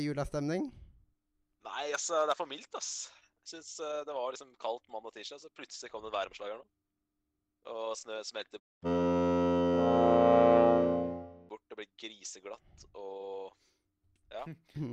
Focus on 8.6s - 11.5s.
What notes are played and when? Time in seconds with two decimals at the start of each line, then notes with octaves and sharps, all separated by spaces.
8.85 F2
9.75 A#2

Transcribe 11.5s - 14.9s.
bort, det blir griseglatt, og Ja.